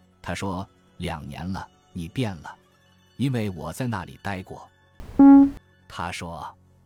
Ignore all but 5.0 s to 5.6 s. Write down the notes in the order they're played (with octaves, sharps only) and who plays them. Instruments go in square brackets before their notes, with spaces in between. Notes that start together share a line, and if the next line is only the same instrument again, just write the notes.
[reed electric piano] C#4